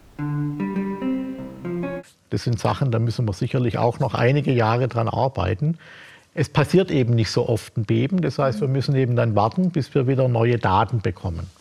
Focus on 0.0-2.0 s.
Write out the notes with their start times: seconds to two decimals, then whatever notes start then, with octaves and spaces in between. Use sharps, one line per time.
0.19 D3
0.60 G3
0.76 G3
1.02 C4
1.38 C2
1.65 F3
1.83 C#4